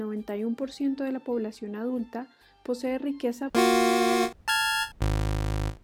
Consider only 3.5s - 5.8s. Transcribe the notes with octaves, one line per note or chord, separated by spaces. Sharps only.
A#3 F4 F#4
A5 F6 G#6
G#1